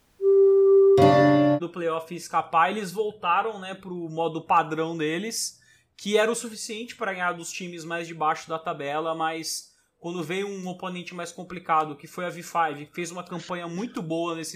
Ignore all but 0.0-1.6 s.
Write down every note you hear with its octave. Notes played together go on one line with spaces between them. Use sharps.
G4
C#3 D4